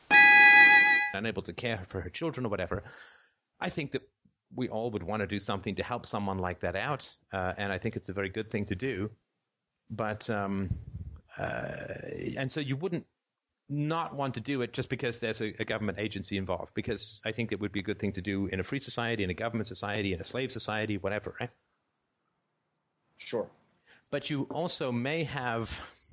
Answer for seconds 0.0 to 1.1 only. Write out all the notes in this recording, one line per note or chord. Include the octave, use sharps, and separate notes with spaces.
G#5 B6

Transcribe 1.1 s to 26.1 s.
unable to care for her children or whatever. I think that we all would want to do something to help someone like that out, uh, and I think it's a very good thing to do. But um, uh, and so you wouldn't not want to do it just because there's a, a, government agency involved, because I think it would be a good thing to do in a free society, in a government society, in a slave society, whatever, right? Sure. But you also may have,